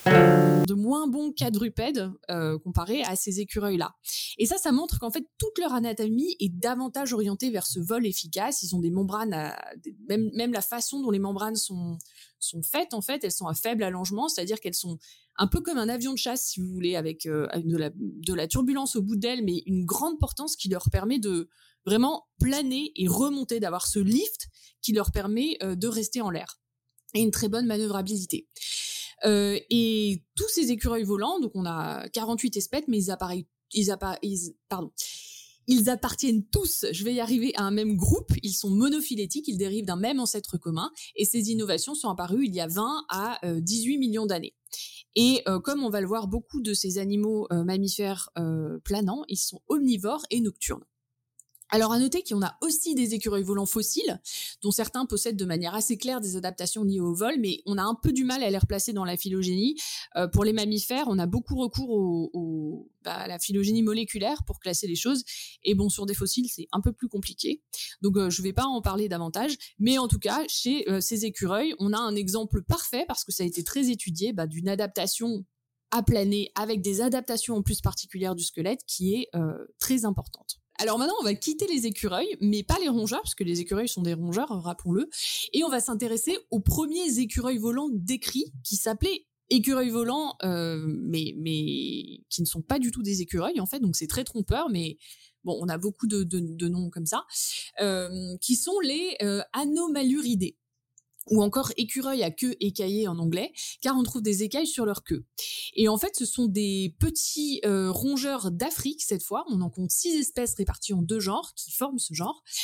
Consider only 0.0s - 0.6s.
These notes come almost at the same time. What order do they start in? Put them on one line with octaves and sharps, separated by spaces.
F#3 D3 F3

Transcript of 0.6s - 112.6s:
de moins bons quadrupèdes euh, comparés à ces écureuils-là. Et ça, ça montre qu'en fait toute leur anatomie est davantage orientée vers ce vol efficace. Ils ont des membranes, à, même même la façon dont les membranes sont sont faites en fait, elles sont à faible allongement, c'est-à-dire qu'elles sont un peu comme un avion de chasse si vous voulez, avec euh, de la de la turbulence au bout d'elles, mais une grande portance qui leur permet de vraiment planer et remonter, d'avoir ce lift qui leur permet euh, de rester en l'air et une très bonne manœuvrabilité. Euh, et tous ces écureuils volants, donc on a 48 espèces, mais ils apparaissent ils, appa- ils pardon. Ils appartiennent tous, je vais y arriver, à un même groupe. Ils sont monophylétiques, ils dérivent d'un même ancêtre commun. Et ces innovations sont apparues il y a 20 à euh, 18 millions d'années. Et euh, comme on va le voir, beaucoup de ces animaux euh, mammifères euh, planants, ils sont omnivores et nocturnes. Alors à noter qu'on a aussi des écureuils volants fossiles, dont certains possèdent de manière assez claire des adaptations liées au vol, mais on a un peu du mal à les replacer dans la phylogénie. Euh, pour les mammifères, on a beaucoup recours au, au- bah, à la phylogénie moléculaire pour classer les choses. Et bon, sur des fossiles, c'est un peu plus compliqué. Donc euh, je vais pas en parler davantage, mais en tout cas, chez euh, ces écureuils, on a un exemple parfait parce que ça a été très étudié bah, d'une adaptation aplanée avec des adaptations en plus particulières du squelette qui est euh, très importante. Alors maintenant, on va quitter les écureuils, mais pas les rongeurs, parce que les écureuils sont des rongeurs, rappelons-le, et on va s'intéresser aux premiers écureuils volants décrits, qui s'appelaient écureuils volants, euh, mais mais qui ne sont pas du tout des écureuils en fait, donc c'est très trompeur, mais bon, on a beaucoup de, de, noms comme ça, euh, qui sont les euh, anomaluridés ou encore écureuils à queue écaillée en anglais, car on trouve des écailles sur leur queue. Et en fait, ce sont des petits euh, rongeurs d'Afrique cette fois. On en compte six espèces réparties en deux genres qui forment ce genre